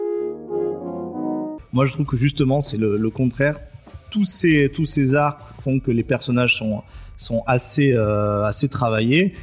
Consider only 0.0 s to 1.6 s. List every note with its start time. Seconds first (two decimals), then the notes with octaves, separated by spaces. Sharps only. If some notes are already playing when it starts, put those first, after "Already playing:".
Already playing: F4 G#4
0.17 D#2 D#3 A#3
0.49 F2 D#3 F#3 A#3 F4 G#4
0.80 F#2 F3 G#3 B3 C#4 F4
1.12 G#2 D#3 F#3 B3 D#4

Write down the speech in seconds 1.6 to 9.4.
Moi, je trouve que justement, c'est le, le contraire. Tous ces, tous ces arcs font que les personnages sont, sont assez, euh, assez travaillés.